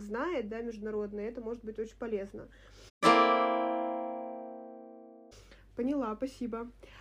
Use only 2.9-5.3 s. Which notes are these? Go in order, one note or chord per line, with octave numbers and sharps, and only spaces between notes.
A#3 C4 E4 D5